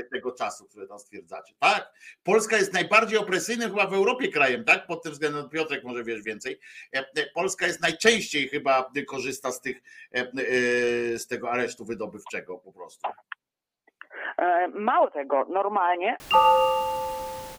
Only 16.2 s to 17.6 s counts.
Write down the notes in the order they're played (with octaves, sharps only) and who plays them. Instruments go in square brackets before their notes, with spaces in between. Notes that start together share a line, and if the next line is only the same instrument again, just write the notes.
[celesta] C5 A5 D6 D#6 F7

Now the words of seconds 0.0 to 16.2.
tego czasu, które tam stwierdzacie. Tak? Polska jest najbardziej opresyjnym chyba w Europie krajem, tak? Pod tym względem Piotrek może wiesz więcej. Polska jest najczęściej chyba korzysta z tych z tego aresztu wydobywczego po prostu. E, mało tego, normalnie